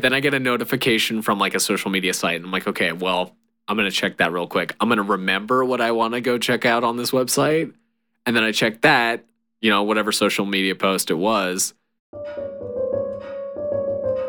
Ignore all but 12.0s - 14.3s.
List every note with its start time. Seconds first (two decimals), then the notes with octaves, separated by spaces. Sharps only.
12.13 D5
12.37 C#5
12.61 B4
12.76 C5
12.93 C#5
13.56 D5
13.72 C#5
13.88 C#5
14.04 C5